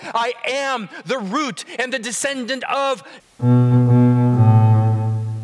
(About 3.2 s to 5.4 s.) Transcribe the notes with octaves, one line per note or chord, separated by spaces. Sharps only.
B2
B2
A2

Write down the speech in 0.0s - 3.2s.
I am the root and the descendant of